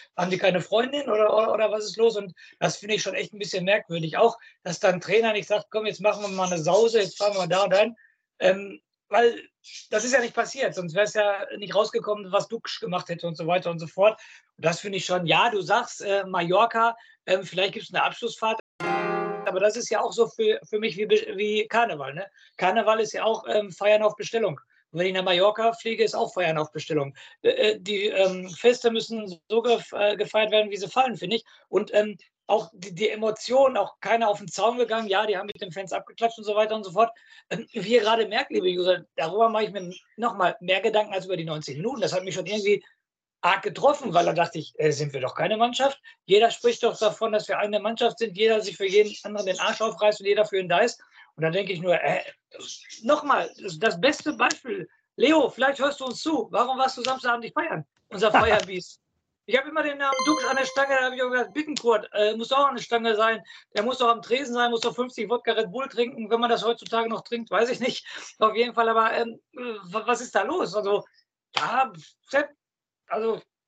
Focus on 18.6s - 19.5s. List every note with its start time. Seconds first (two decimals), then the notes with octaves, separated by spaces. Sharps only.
18.80 F3
18.83 G#3
18.87 G4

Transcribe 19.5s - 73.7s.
aber das ist ja auch so für, für mich wie, wie Karneval. Ne? Karneval ist ja auch ähm, Feiern auf Bestellung. Wenn ich nach Mallorca fliege, ist auch Feiern auf Bestellung. Äh, äh die ähm, Feste müssen so gef äh, gefeiert werden, wie sie fallen, finde ich. Und ähm, auch die, die Emotionen, auch keiner auf den Zaun gegangen. Ja, die haben mit den Fans abgeklatscht und so weiter und so fort. Ähm, wie ihr gerade merkt, liebe User, darüber mache ich mir nochmal mehr Gedanken als über die 90 Minuten. Das hat mich schon irgendwie arg getroffen, weil da dachte ich, äh, sind wir doch keine Mannschaft. Jeder spricht doch davon, dass wir eine Mannschaft sind, jeder sich für jeden anderen den Arsch aufreißt und jeder für ihn da ist. Und dann denke ich nur, äh, nochmal, das, beste Beispiel. Leo, vielleicht hörst du uns zu. Warum warst du Samstagabend nicht feiern? Unser Feuerbiest. Ich habe immer den Namen Dux an der Stange, da habe ich auch gesagt, Bittenkurt, äh, muss auch eine Stange sein. Der muss doch am Tresen sein, muss doch 50 Wodka Red Bull trinken. Wenn man das heutzutage noch trinkt, weiß ich nicht. Auf jeden Fall, aber ähm, was ist da los? Also, ja, also.